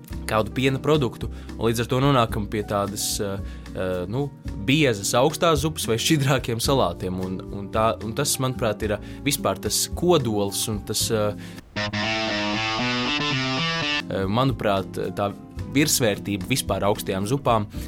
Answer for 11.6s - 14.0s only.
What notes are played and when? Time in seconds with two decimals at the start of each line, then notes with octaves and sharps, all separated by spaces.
11.77 G#2
11.93 G#2
12.03 A2
12.28 G#2
12.54 A2
12.79 B2
13.05 D3
13.20 D3
13.31 C3
13.57 E3
13.82 D3